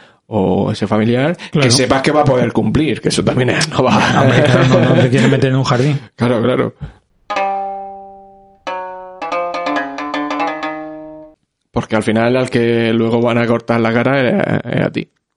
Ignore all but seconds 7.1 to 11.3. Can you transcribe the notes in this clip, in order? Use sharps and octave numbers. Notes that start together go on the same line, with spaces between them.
G#3
G3
F#3
E3
F3
F3
D3
C#3
D3
D3
D3
E3
D#3
D#3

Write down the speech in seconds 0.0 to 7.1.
o ese familiar Claro. que sepas que va a poder cumplir, que eso también es, no va. Hombre, claro, no, no te quieres meter en un jardín. claro, claro.